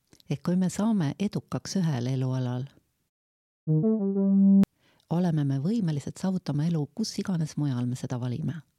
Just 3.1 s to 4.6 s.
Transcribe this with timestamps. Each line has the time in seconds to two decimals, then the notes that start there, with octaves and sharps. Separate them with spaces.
3.67 D#3
3.83 A3
3.99 G3
4.15 G3